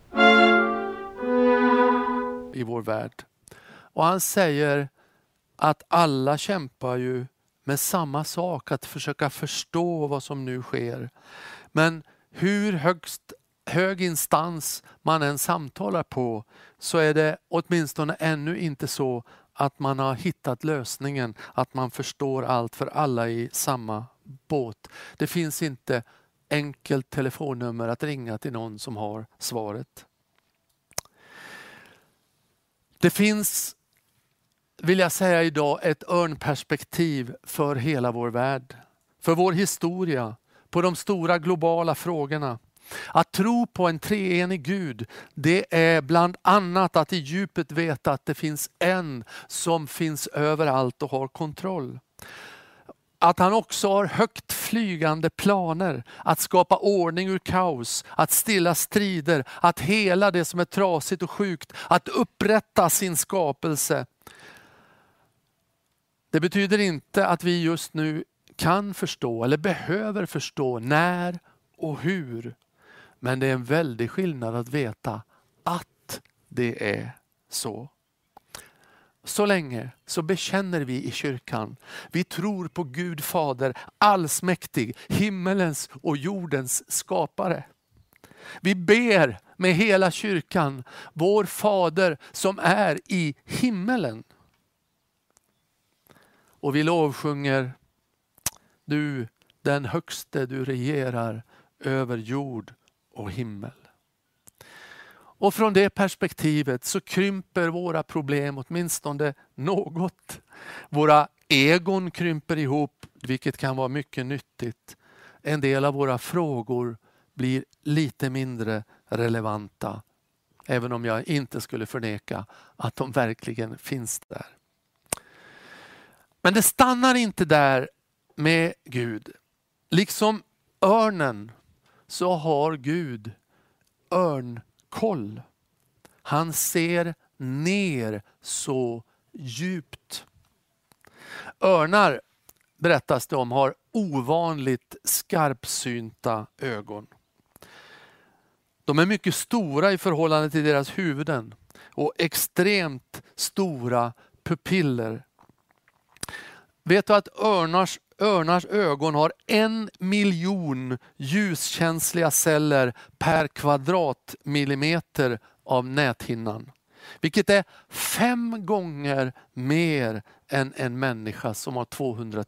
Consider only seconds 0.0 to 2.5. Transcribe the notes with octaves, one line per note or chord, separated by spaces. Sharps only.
A3 C#4 F4 F5
G4
B3 G#4 B4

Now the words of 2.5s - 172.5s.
i vår värld. Och han säger att alla kämpar ju med samma sak, att försöka förstå vad som nu sker. Men hur högst, hög instans man än samtalar på så är det åtminstone ännu inte så att man har hittat lösningen, att man förstår allt för alla i samma båt. Det finns inte enkelt telefonnummer att ringa till någon som har svaret. Det finns vill jag säga idag, ett örnperspektiv för hela vår värld. För vår historia, på de stora globala frågorna. Att tro på en treenig Gud, det är bland annat att i djupet veta att det finns en som finns överallt och har kontroll. Att han också har högt flygande planer att skapa ordning ur kaos, att stilla strider, att hela det som är trasigt och sjukt, att upprätta sin skapelse det betyder inte att vi just nu kan förstå eller behöver förstå när och hur. Men det är en väldig skillnad att veta att det är så. Så länge så bekänner vi i kyrkan. Vi tror på Gud Fader allsmäktig, himmelens och jordens skapare. Vi ber med hela kyrkan, vår Fader som är i himmelen. Och vi lovsjunger du den högste du regerar över jord och himmel. Och från det perspektivet så krymper våra problem åtminstone något. Våra egon krymper ihop, vilket kan vara mycket nyttigt. En del av våra frågor blir lite mindre relevanta. Även om jag inte skulle förneka att de verkligen finns där. Men det stannar inte där med Gud. Liksom örnen så har Gud örnkoll. Han ser ner så djupt. Örnar berättas det om har ovanligt skarpsynta ögon. De är mycket stora i förhållande till deras huvuden och extremt stora pupiller Vet du att örnars, örnars ögon har en miljon ljuskänsliga celler per kvadratmillimeter av näthinnan. Vilket är fem gånger mer än en människa som har 200